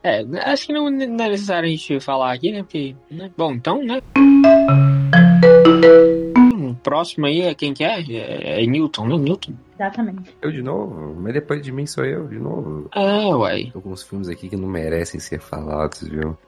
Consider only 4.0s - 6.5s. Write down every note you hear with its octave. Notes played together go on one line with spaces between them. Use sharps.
C#4
E5
C#3
F3
B4
E4
B4
B3